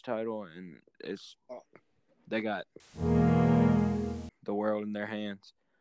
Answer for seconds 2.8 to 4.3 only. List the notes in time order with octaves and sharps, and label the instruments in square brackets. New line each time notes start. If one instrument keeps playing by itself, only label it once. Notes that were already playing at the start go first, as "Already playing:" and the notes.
[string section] E2 B2 G#3 A#3